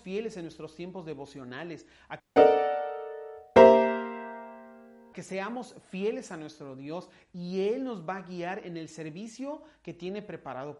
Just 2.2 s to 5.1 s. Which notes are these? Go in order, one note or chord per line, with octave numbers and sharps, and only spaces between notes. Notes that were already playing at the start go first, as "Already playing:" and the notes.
A4 A#4 D5 D#5 F#5
A#3 G4 A#4 C5 E5 A#5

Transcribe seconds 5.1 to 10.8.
que seamos fieles a nuestro Dios y Él nos va a guiar en el servicio que tiene preparado